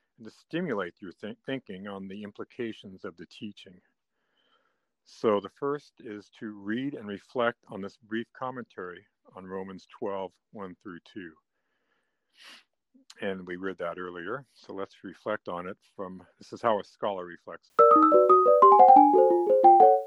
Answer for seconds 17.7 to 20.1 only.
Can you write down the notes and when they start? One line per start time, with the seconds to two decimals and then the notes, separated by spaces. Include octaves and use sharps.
17.79 A#4 D5 E6
17.91 D#4 D#6
18.03 E6
18.12 F#4 B4 D5
18.29 F#4 D#6
18.46 B4 D5
18.62 G4 C6
18.72 G#5
18.79 C5 F#5
18.88 G5
18.96 D4 G#5
19.13 F#4 A4 C5
19.30 F4
19.47 G#4 C5
19.63 F4 G5
19.80 A4 C#5 F#5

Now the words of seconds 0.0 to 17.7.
and to stimulate your th- thinking on the implications of the teaching. So, the first is to read and reflect on this brief commentary on Romans 12 1 through 2. And we read that earlier. So, let's reflect on it from this is how a scholar reflects